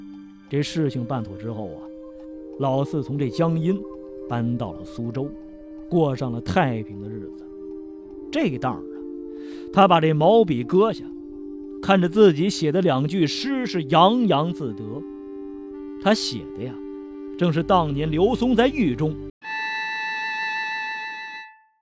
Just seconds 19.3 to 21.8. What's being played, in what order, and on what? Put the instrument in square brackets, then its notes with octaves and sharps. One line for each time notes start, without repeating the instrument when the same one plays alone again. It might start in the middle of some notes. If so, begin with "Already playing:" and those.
[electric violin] A5 B6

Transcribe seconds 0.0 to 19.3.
这事情办妥之后啊，老四从这江阴搬到了苏州，过上了太平的日子。这当啊，他把这毛笔搁下，看着自己写的两句诗，是洋洋自得。他写的呀，正是当年刘松在狱中